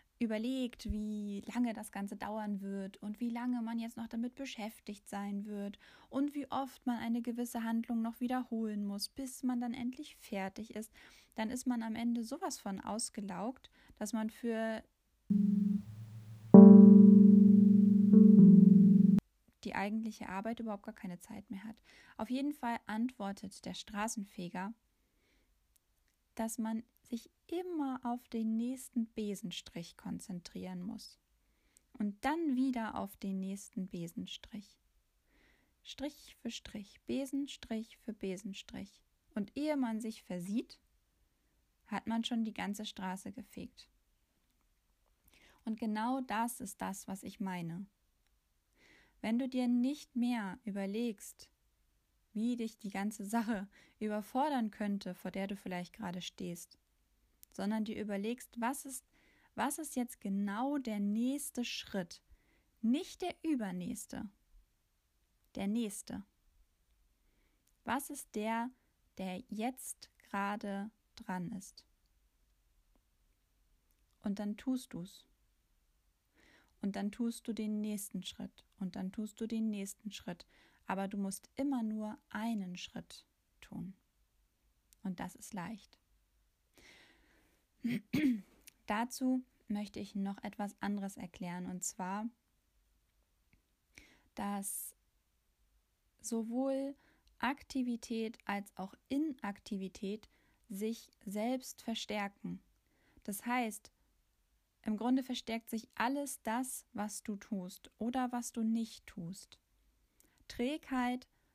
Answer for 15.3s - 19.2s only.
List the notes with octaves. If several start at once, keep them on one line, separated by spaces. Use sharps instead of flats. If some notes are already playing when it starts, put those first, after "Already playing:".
Already playing: F#3 G#3
G3 A3
G3 A3
F3 G3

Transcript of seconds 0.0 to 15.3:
überlegt, wie lange das Ganze dauern wird und wie lange man jetzt noch damit beschäftigt sein wird und wie oft man eine gewisse Handlung noch wiederholen muss, bis man dann endlich fertig ist, dann ist man am Ende sowas von ausgelaugt, dass man für